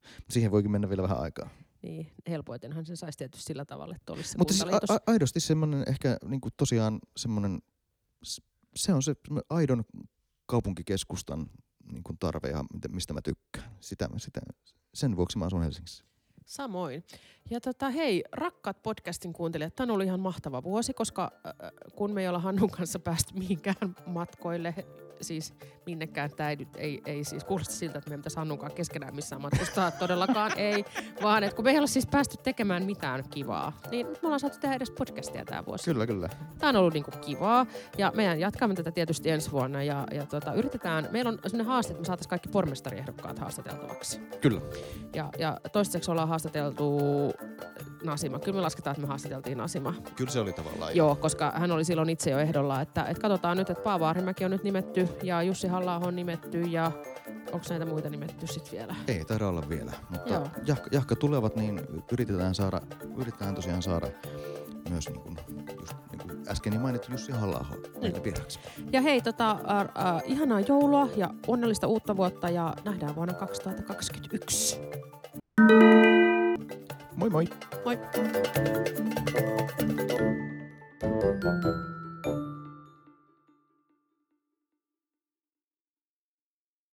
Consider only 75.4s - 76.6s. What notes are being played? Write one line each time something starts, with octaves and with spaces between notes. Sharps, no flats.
A3
A4
F4
F4
F4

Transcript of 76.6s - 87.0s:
Moi moi. Moi.